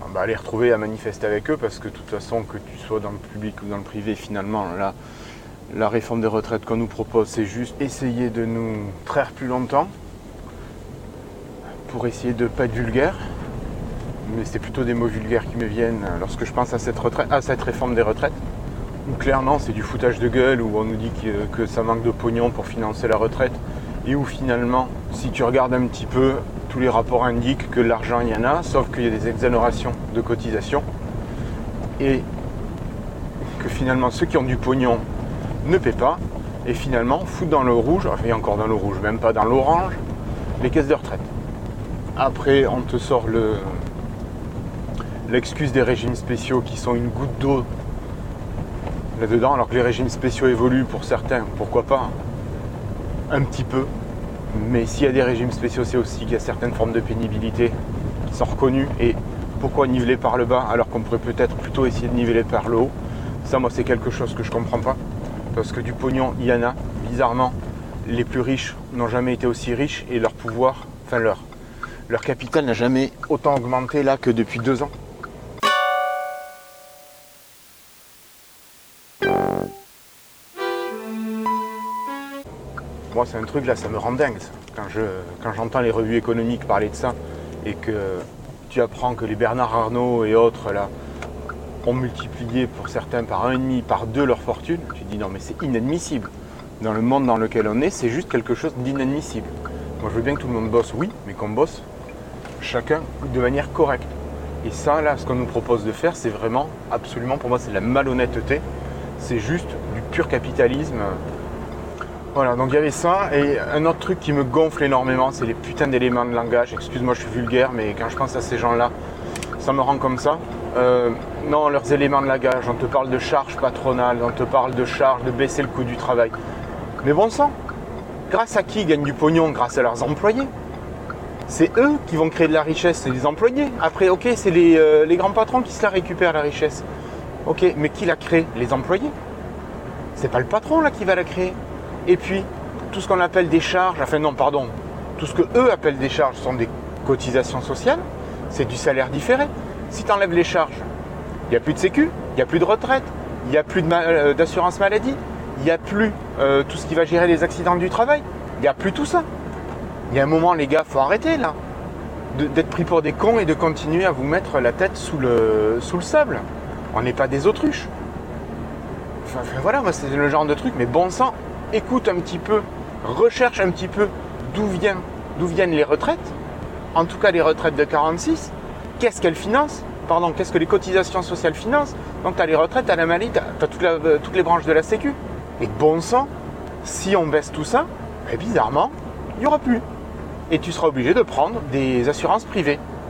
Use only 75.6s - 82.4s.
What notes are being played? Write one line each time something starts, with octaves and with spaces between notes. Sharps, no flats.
C#5 D5 F#5
F#1 G4 G5
F4 G4 B4
A3
B5
C#4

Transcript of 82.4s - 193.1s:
Moi, c'est un truc là, ça me rend dingue quand j'entends les revues économiques parler de ça et que tu apprends que les Bernard Arnault et autres là ont multiplié pour certains par un et demi, par deux leur fortune, tu dis non mais c'est inadmissible. Dans le monde dans lequel on est, c'est juste quelque chose d'inadmissible. Moi je veux bien que tout le monde bosse, oui, mais qu'on bosse chacun de manière correcte. Et ça là, ce qu'on nous propose de faire, c'est vraiment absolument pour moi c'est de la malhonnêteté. C'est juste du pur capitalisme voilà, donc il y avait ça. Et un autre truc qui me gonfle énormément, c'est les putains d'éléments de langage. Excuse-moi, je suis vulgaire, mais quand je pense à ces gens-là, ça me rend comme ça. Euh, non, leurs éléments de langage, on te parle de charge patronale, on te parle de charge, de baisser le coût du travail. Mais bon sang, grâce à qui ils gagnent du pognon Grâce à leurs employés. C'est eux qui vont créer de la richesse, c'est les employés. Après, ok, c'est les, euh, les, grands patrons qui se la récupèrent, la richesse. Ok, mais qui la crée Les employés. C'est pas le patron là qui va la créer. Et puis, tout ce qu'on appelle des charges, enfin non, pardon, tout ce que eux appellent des charges sont des cotisations sociales, c'est du salaire différé. Si tu enlèves les charges, il n'y a plus de sécu, il n'y a plus de retraite, il n'y a plus euh, d'assurance maladie, il n'y a plus euh, tout ce qui va gérer les accidents du travail, il n'y a plus tout ça. Il y a un moment, les gars, faut arrêter là, d'être pris pour des cons et de continuer à vous mettre la tête sous le, sous le sable. On n'est pas des autruches. Enfin, voilà, moi c'est le genre de truc, mais bon sang, écoute un petit peu, recherche un petit peu d'où viennent, les retraites, en tout cas les retraites de 46, qu'est-ce qu'elles financent? Pardon, qu'est-ce que les cotisations sociales financent? Donc tu as les retraites, tu as la maladie, tu euh, toutes les branches de la Sécu. Et bon sang, si on baisse tout ça, ben, bizarrement, il n'y aura plus. Et tu seras obligé de prendre des assurances privées.